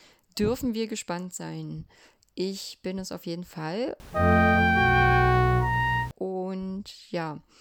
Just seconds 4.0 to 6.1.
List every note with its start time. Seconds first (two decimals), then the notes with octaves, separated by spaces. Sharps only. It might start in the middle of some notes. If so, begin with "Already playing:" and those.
4.15 F2 A3 D#5 G5
4.77 B1 F#4
5.61 A#5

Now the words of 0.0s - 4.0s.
dürfen wir gespannt sein. Ich bin es auf jeden Fall.